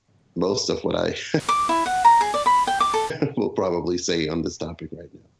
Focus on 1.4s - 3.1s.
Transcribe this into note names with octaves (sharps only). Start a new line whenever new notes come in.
D6
E4
F#5
A#5
G#4
D5
B5
G5
D6
A4